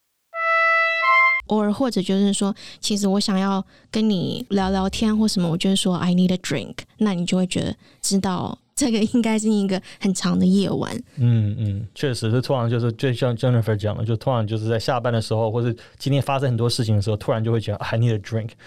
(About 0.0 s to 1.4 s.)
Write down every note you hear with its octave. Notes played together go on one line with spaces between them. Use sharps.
E5
C6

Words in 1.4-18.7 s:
偶尔或者就是说，其实我想要跟你聊聊天或什么，我就是说 I need a drink，那你就会觉得知道。这个应该是一个很长的夜晚，嗯嗯，确实，是通常就是就像 Jennifer 讲的，就通常就是在下班的时候，或者今天发生很多事情的时候，突然就会觉得 I need a drink，